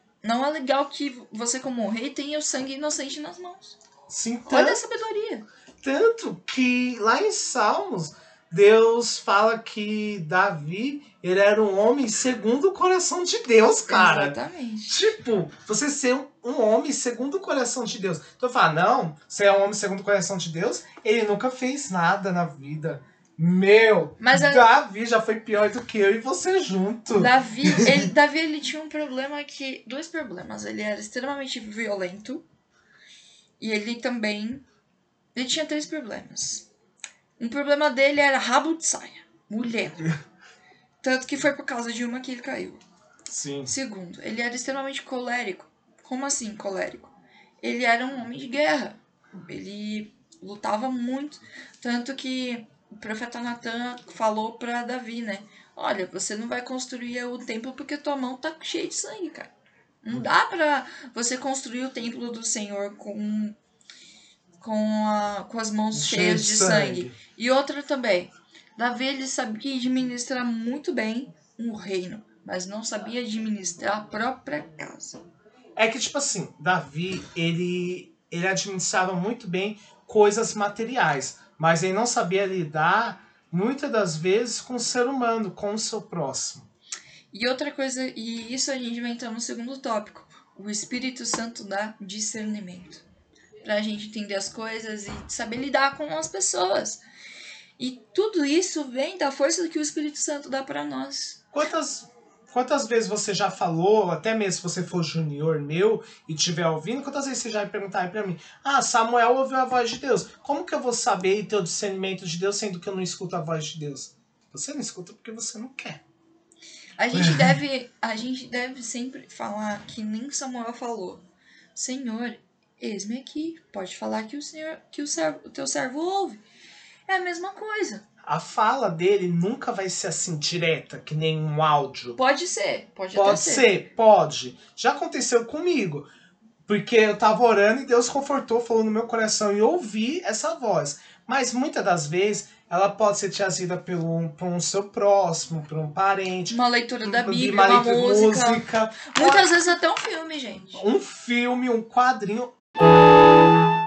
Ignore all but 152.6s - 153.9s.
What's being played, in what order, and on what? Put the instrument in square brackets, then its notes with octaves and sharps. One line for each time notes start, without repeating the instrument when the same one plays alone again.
[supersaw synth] E3 [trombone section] D4 B4 [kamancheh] G#4 [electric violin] A5